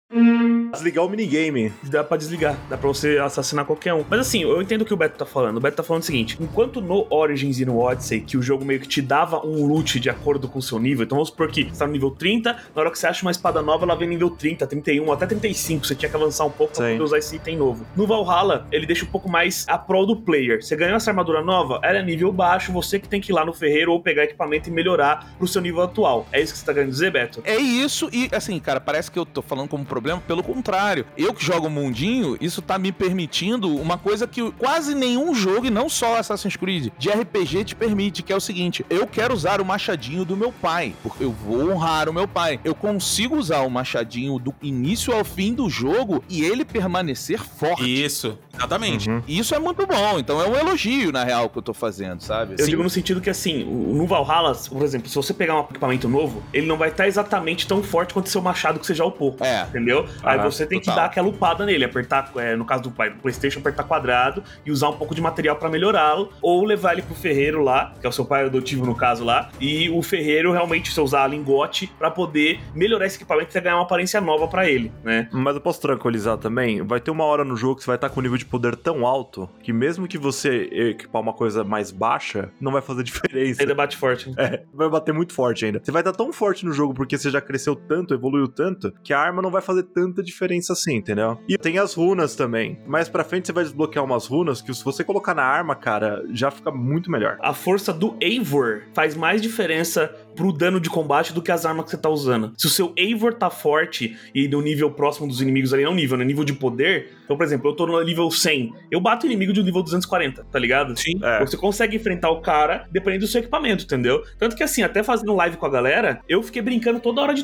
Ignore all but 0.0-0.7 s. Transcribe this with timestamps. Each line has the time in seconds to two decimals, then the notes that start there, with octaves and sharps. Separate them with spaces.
0.14 A#3